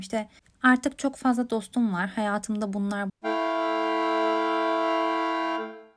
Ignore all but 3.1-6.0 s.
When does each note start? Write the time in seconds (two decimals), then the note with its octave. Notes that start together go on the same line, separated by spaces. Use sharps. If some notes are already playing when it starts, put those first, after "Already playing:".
3.24 A3 E4 F5 G5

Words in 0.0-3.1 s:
İşte artık çok fazla dostum var. Hayatımda bunlar